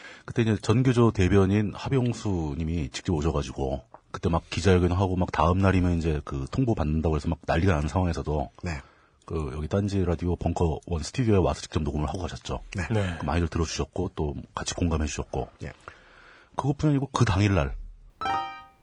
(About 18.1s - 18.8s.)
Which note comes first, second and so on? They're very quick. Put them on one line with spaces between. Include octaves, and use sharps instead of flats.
E6 G5 A#5 D#6